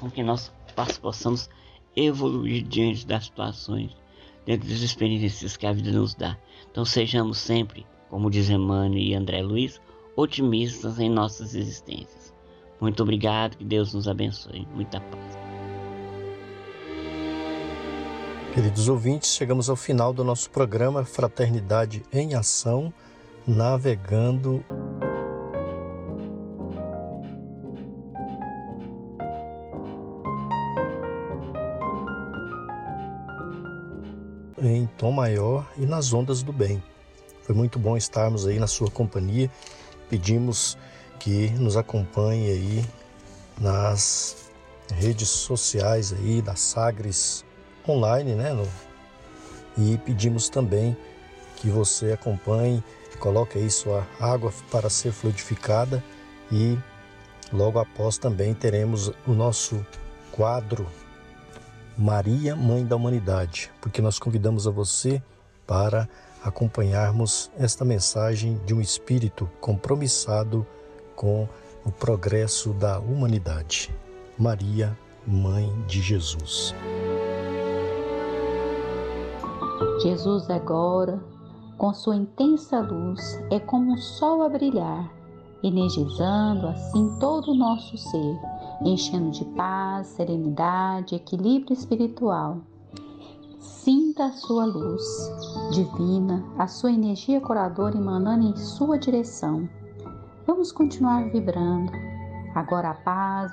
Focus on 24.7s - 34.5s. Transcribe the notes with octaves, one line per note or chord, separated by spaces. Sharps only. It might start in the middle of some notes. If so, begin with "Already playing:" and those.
Already playing: F2 C#3 G#3 C5
C2 C3 D#3 A#3 C5
F1 F2 D#3 C#5
F2 D#3 G#3
F1 F2 D#3 G3 A#3
D#5
F5
F2 C#3 G#3
C#2 C3 G3 A#3
C#2 C3 G3 A#3 G5
G#5
C2 A#2 G3 A#3
D#2 D#3 A#3 F5
G#1 G2 D#3 G3 A#3
C#2 C#3 G#3 C6
A#5
F2 D#3 A#3 C5
A#4
F1 D#2 C#3
D#5
C#2 C3 G3 A#3 C6
F6
A#1 A#2 F3 F6
D#6
G#5
D#2 C#3 G3 G5
F6
G1 G2 F3 D#6
F6
D#2 D#3 G#3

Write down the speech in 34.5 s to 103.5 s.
em tom maior e nas ondas do bem. Foi muito bom estarmos aí na sua companhia. Pedimos que nos acompanhe aí nas redes sociais aí da Sagres online, né? No, e pedimos também que você acompanhe, coloque aí sua água para ser fluidificada e Logo após também teremos o nosso quadro Maria, Mãe da Humanidade, porque nós convidamos a você para acompanharmos esta mensagem de um espírito compromissado com o progresso da humanidade. Maria, Mãe de Jesus. Jesus agora, com sua intensa luz, é como um sol a brilhar energizando assim todo o nosso ser, enchendo de paz, serenidade, equilíbrio espiritual. Sinta a sua luz divina, a sua energia curadora emanando em sua direção. Vamos continuar vibrando. Agora a paz,